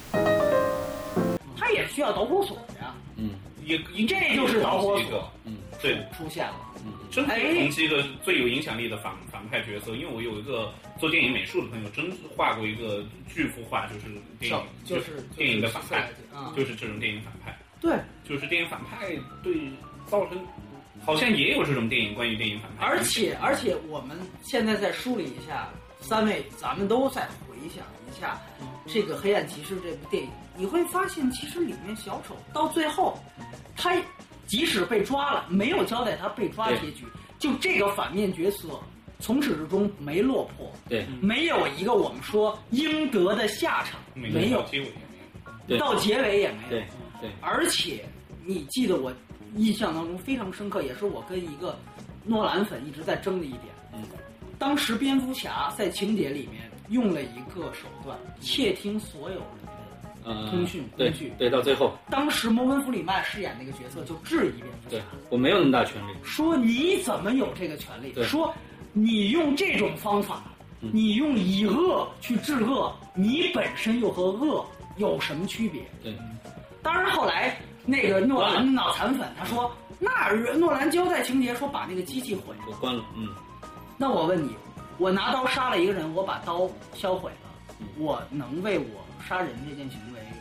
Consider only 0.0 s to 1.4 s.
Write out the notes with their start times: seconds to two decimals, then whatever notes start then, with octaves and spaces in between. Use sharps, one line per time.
0.13 G#2 E3 G#3 D#5
0.26 D#5
0.40 D5
0.52 C5
1.16 A2 F3 A3 C4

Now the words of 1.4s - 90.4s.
他也需要导火索呀，嗯。也这就是导火索嗯。对，出现了。嗯真的有同期一个最有影响力的反反派角色，因为我有一个做电影美术的朋友，真画过一个巨幅画，就是电影，就是电影的反派，啊，就是这种电影反派，对，就是电影反派对造成，好像也有这种电影关于电影反派，而且而且我们现在再梳理一下，三位咱们都再回想一下这个《黑暗骑士》这部电影，你会发现其实里面小丑到最后，他即使被抓了，没有交代他被抓结局，就这个反面角色从始至终没落魄，对没有一个我们说应得的下场，没没有，结尾也没有，对到结尾也没有对。对，而且你记得我印象当中非常深刻，也是我跟一个诺兰粉一直在争的一点。嗯，当时蝙蝠侠在情节里面用了一个手段，窃听所有人的。呃，通讯对工具对，到最后，当时摩根·弗里曼饰演那个角色就质疑蝙蝠对侠，我没有那么大权利，说：“你怎么有这个权利？对。说你用这种方法，嗯。你用以恶去治恶，你本身又和恶有什么区别？”对。当然，后来那个诺兰脑残粉他说，那诺兰交代情节说把那个机器毁了。我关了，嗯。那我问你，我拿刀杀了一个人，我把刀销毁了，嗯我能为我杀人这件行为